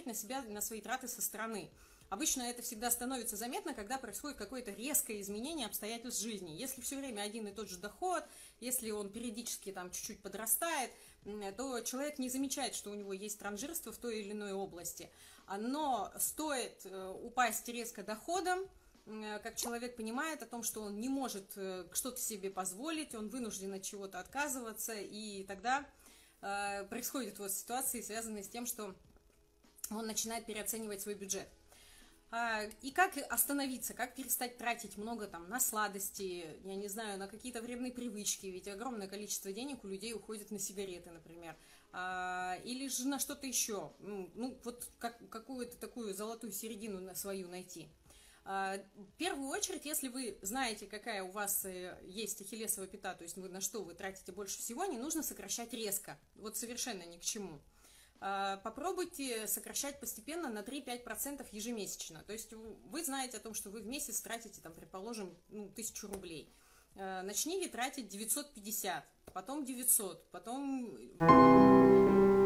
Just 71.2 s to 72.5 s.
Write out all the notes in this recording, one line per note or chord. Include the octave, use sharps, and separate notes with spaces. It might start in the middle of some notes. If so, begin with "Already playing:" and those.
Already playing: E3
C3 C6
G3
G3
G3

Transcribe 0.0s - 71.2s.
на себя, на свои траты со стороны. Обычно это всегда становится заметно, когда происходит какое-то резкое изменение обстоятельств жизни. Если все время один и тот же доход, если он периодически там чуть-чуть подрастает, то человек не замечает, что у него есть транжирство в той или иной области. Но стоит э, упасть резко доходом, как человек понимает о том, что он не может э, что-то себе позволить, он вынужден от чего-то отказываться, и тогда э, происходят вот ситуации, связанные с тем, что он начинает переоценивать свой бюджет. А, и как остановиться, как перестать тратить много там на сладости, я не знаю, на какие-то вредные привычки, ведь огромное количество денег у людей уходит на сигареты, например, а, или же на что-то еще, ну, вот как, какую-то такую золотую середину на свою найти. А, в первую очередь, если вы знаете, какая у вас э, есть ахиллесова пята, то есть на что вы тратите больше всего, не нужно сокращать резко, вот совершенно ни к чему. А, попробуйте сокращать постепенно на 3-5% ежемесячно. То есть вы знаете о том, что вы в месяц тратите, там, предположим, ну, 1000 рублей. А, начните тратить 950, потом 900, потом